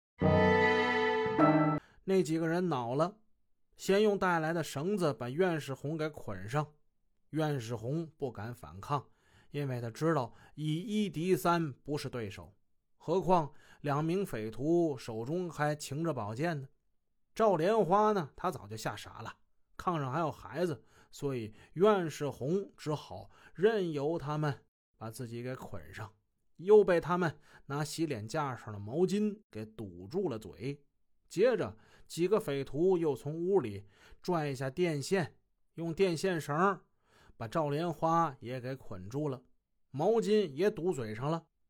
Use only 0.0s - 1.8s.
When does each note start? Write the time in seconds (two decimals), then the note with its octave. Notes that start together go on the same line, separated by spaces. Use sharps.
0.22 F#2 D#3 B3 A4 D#5
1.39 D#3 D4 D#4 E5 G5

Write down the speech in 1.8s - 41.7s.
那几个人恼了，先用带来的绳子把院士红给捆上。院士红不敢反抗，因为他知道以一敌三不是对手，何况两名匪徒手中还擎着宝剑呢。赵莲花呢？他早就吓傻了，炕上还有孩子，所以院士红只好任由他们把自己给捆上，又被他们拿洗脸架上的毛巾给堵住了嘴。接着，几个匪徒又从屋里拽下电线，用电线绳把赵莲花也给捆住了，毛巾也堵嘴上了，